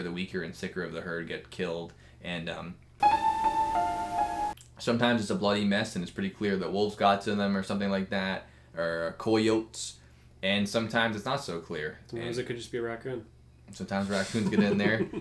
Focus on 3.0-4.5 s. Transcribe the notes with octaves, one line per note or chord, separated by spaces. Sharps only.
G#5
A5
A5
F5
G#5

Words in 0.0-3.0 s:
The weaker and sicker of the herd get killed, and um,